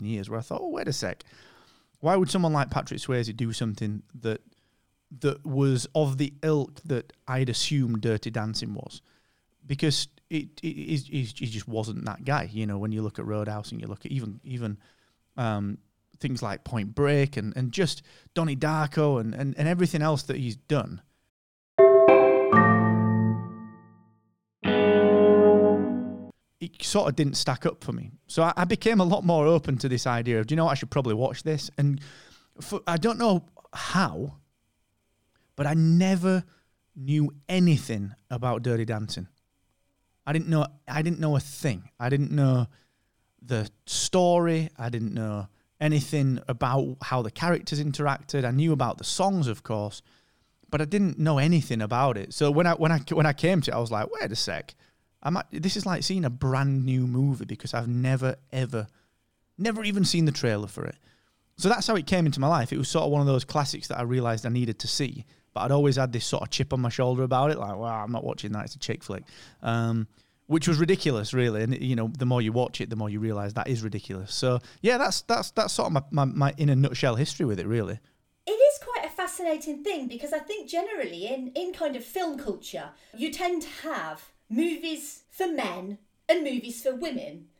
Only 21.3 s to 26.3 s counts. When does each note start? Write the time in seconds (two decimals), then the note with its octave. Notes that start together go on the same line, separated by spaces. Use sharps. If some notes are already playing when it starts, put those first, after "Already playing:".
21.78 G4 E5
22.08 E4 C5 G5
22.52 A2 F3 D6 A#6
24.65 G2 G#3 B3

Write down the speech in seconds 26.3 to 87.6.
it sort of didn't stack up for me. So I, I became a lot more open to this idea of, do you know what, I should probably watch this. And for, I don't know how, but I never knew anything about Dirty Dancing. I didn't know. I didn't know a thing. I didn't know the story. I didn't know anything about how the characters interacted. I knew about the songs, of course, but I didn't know anything about it. So when I when I when I came to it, I was like, wait a sec. I'm this is like seeing a brand new movie because I've never ever, never even seen the trailer for it. So that's how it came into my life. It was sort of one of those classics that I realised I needed to see, but I'd always had this sort of chip on my shoulder about it, like, wow, I'm not watching that. It's a chick flick. Um, which was ridiculous, really. And you know, the more you watch it, the more you realise that is ridiculous. So yeah, that's that's that's sort of my, my, my in a nutshell history with it, really. It is quite a fascinating thing because I think generally in, in kind of film culture, you tend to have movies for men and movies for women.